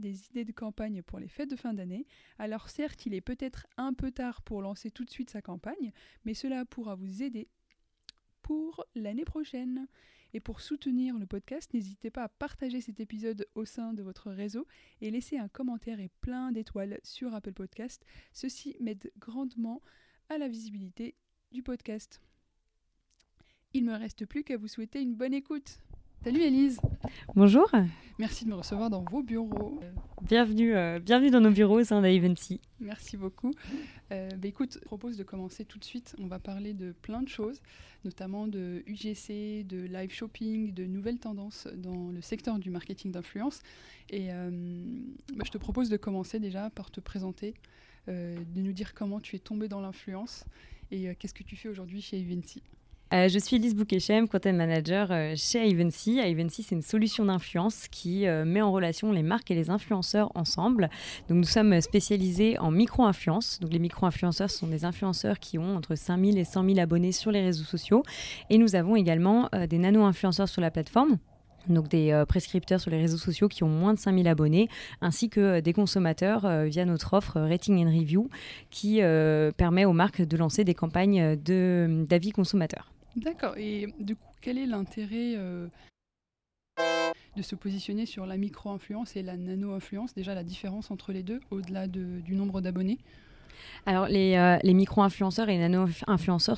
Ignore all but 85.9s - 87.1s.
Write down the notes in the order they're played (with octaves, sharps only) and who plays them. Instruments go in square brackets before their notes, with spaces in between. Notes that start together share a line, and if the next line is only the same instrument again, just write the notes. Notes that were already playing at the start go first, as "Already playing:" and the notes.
[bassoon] E3 [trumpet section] E4 C5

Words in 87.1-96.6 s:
de se positionner sur la micro-influence et la nano-influence? Déjà, la différence entre les deux, au-delà de- du nombre d'abonnés? Alors, les, euh, les micro-influenceurs et nano-influenceurs